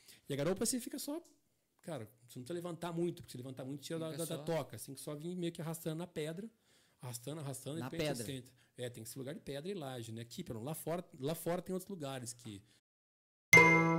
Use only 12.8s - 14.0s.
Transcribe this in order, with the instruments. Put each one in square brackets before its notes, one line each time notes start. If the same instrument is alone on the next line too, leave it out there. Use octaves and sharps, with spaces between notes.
[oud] E3 B4 [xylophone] C7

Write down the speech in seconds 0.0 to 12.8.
E a garopa você fica só. Cara, você não precisa levantar muito, porque se levantar muito, tira da, da, da, toca. Assim que só vir meio que arrastando na pedra. Arrastando, arrastando na e pedra. É, tem que ser lugar de pedra e laje, né? Aqui, lá fora, lá fora tem outros lugares que